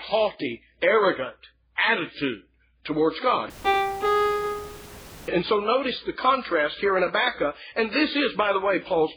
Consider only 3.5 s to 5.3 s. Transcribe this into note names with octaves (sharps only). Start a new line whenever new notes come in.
G4
G#4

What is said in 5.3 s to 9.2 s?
And so notice the contrast here in Habakkuk, and this is, by the way, Paul's